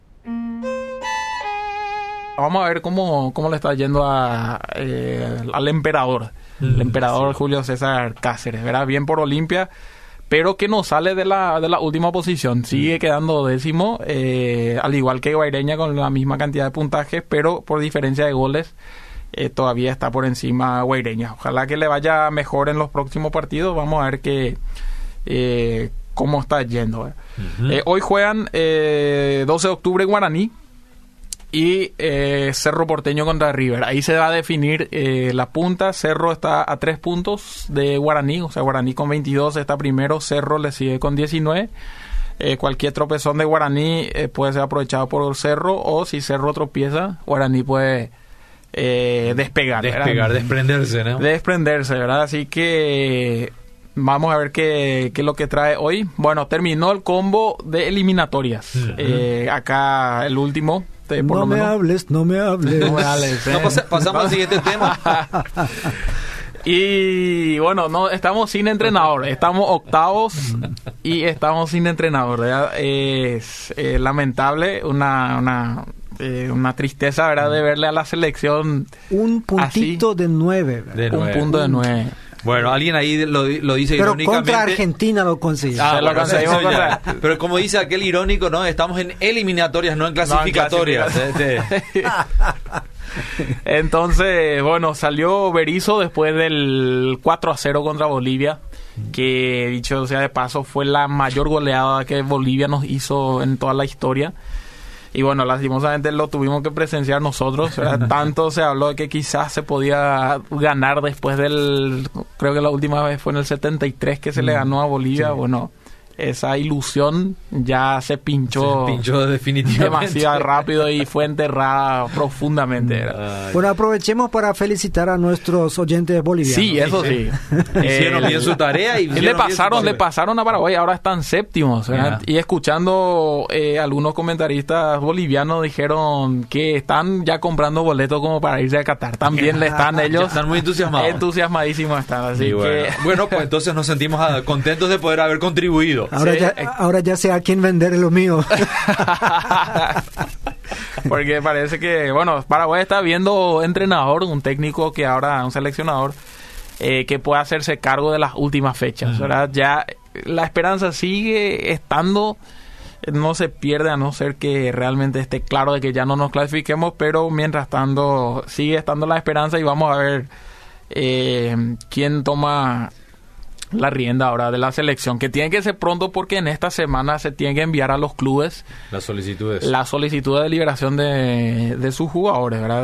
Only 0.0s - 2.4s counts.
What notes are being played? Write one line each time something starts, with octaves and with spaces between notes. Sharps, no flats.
A#3
C5
A5 B5
G#4